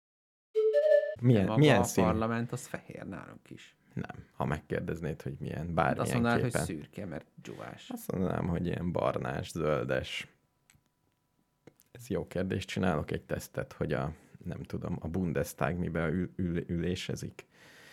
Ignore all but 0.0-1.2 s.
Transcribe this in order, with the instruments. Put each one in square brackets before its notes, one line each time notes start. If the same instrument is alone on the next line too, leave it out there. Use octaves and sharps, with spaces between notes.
[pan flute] A4
D5
D#5
D5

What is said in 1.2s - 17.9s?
Milyen, Maga milyen a színű? parlament az fehér nálunk is. Nem. Ha megkérdeznéd, hogy milyen, bármilyen azt mondanád, hogy képen. szürke, mert dzsuvás. Azt mondanám, hogy ilyen barnás, zöldes. Ez jó kérdés. Csinálok egy tesztet, hogy a, nem tudom, a Bundestag miben ül, ül, ülésezik.